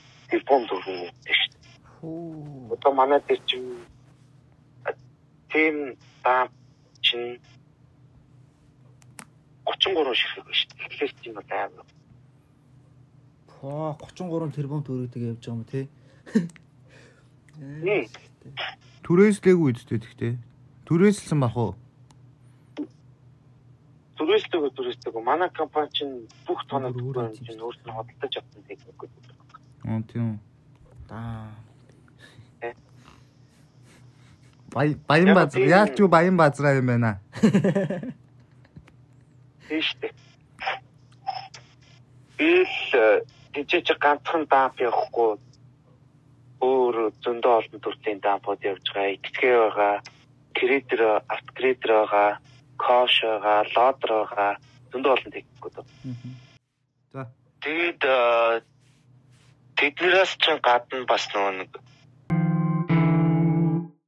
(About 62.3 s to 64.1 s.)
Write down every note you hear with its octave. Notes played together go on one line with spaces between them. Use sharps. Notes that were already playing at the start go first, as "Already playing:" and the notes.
Already playing: D#3 F3
D3 E3